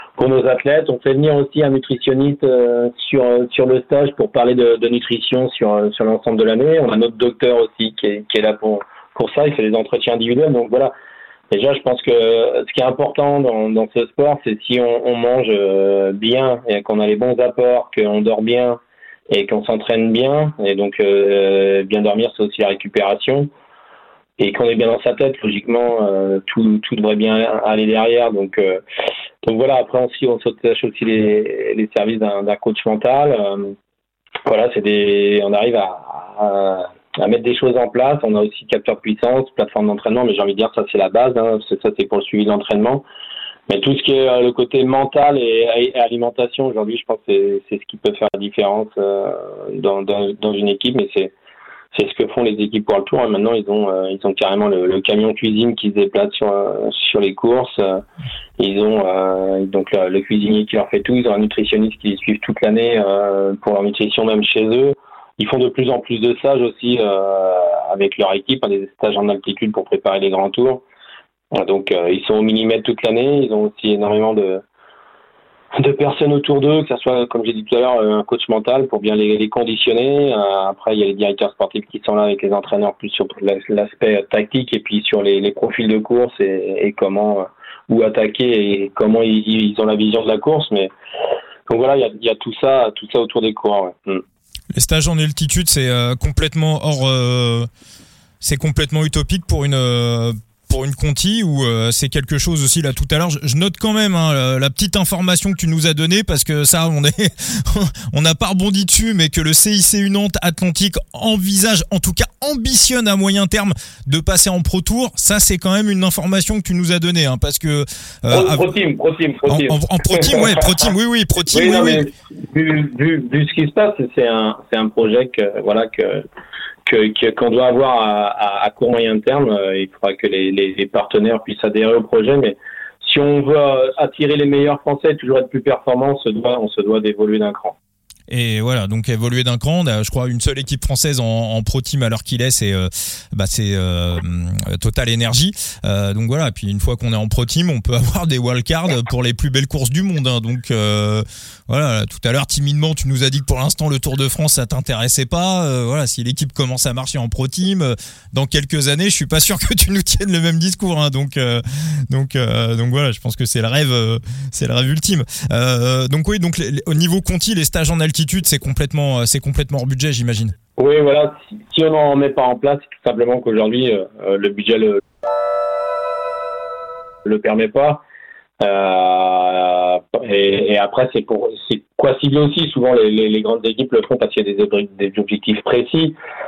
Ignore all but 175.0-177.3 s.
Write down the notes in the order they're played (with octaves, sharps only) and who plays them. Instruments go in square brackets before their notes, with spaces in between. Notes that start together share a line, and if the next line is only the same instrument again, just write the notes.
[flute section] B4 E5 E6 [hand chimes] D5 F5 A5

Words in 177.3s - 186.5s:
le permet pas. et, après, c'est pour, c'est quoi cibler aussi. Souvent, les, grandes équipes le font parce qu'il y a des, des objectifs précis.